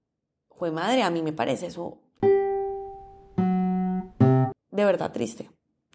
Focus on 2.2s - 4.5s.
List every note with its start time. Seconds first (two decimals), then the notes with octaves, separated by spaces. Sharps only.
2.23 G4
3.38 F#3
4.20 C3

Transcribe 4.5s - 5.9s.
de verdad triste.